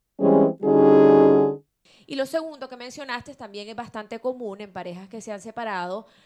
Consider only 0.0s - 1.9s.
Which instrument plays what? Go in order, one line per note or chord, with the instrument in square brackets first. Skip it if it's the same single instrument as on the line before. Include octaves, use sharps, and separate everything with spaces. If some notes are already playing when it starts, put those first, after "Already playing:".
[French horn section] E3 G3 G#3 C4 C#4 G#4
D3 G3 C#4 D#4 F#4 G#4